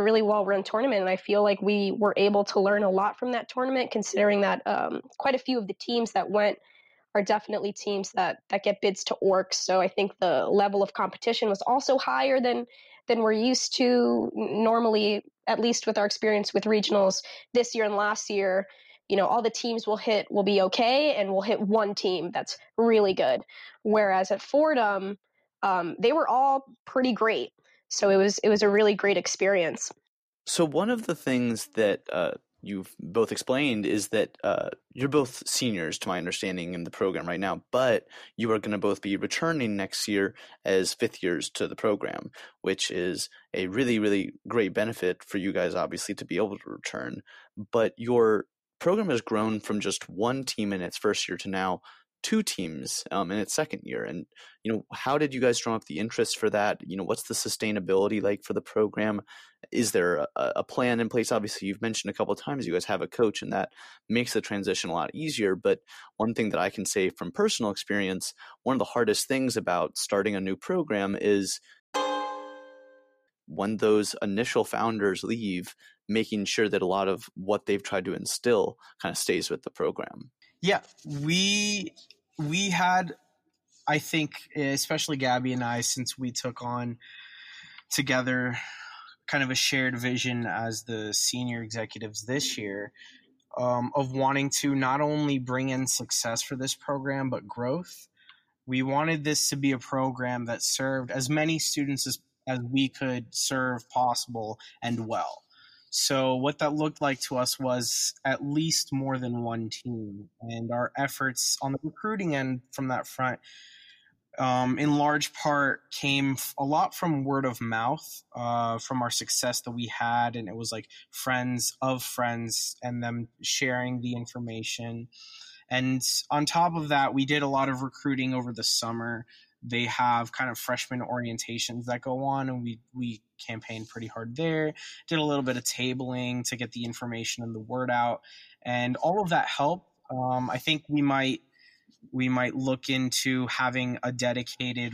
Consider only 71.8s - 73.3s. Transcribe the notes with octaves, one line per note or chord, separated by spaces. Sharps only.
D4 G#4 C5